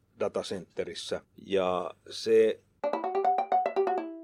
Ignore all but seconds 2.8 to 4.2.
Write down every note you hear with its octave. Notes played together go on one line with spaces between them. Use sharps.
D4
E4
F#4
G4
F#5
G5
F#5
E5
G4
F#4
E4